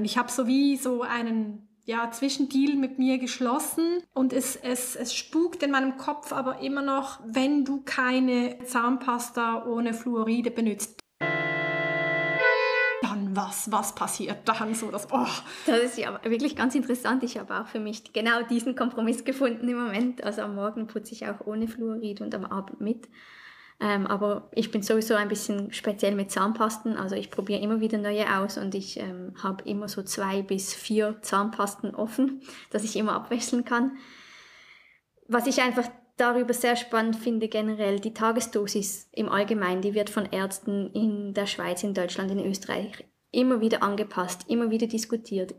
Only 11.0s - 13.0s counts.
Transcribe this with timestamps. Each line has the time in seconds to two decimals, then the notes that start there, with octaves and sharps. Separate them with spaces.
11.21 D3 E3 F4 E5
12.37 A4 B4 C5